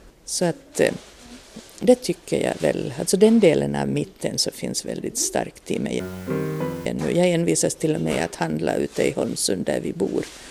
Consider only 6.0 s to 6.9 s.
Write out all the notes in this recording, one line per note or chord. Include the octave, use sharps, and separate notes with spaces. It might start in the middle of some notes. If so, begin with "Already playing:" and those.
Already playing: F#2
D#3 G3 C4
F2 B4